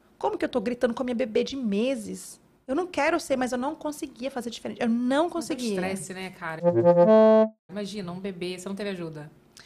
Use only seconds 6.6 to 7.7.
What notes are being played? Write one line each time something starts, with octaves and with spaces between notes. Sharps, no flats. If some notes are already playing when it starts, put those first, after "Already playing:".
F3
A#2
F3
F3
A3